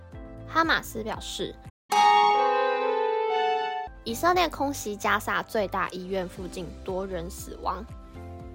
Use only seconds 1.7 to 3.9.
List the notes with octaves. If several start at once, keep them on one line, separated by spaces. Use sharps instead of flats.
G#4 A#5 C#6
C4 B4
A4
F#5 A5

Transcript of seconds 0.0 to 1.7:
哈马斯表示，